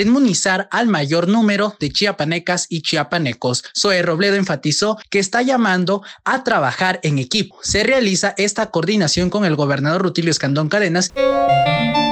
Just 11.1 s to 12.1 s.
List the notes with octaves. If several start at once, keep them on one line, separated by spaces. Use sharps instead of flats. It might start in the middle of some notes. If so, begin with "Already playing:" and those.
C#4 C5
F5
C#3 F5
D#3 D4
A#3
D4 A5